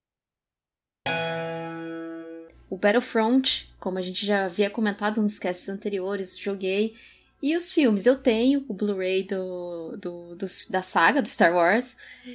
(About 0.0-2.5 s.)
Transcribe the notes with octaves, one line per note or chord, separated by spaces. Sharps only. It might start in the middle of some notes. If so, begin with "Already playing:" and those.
E3 G#5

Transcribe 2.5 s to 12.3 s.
o Battlefront, como a gente já havia comentado nos casts anteriores, joguei. E os filmes, eu tenho o Blu-ray do, do, do, da saga do Star Wars.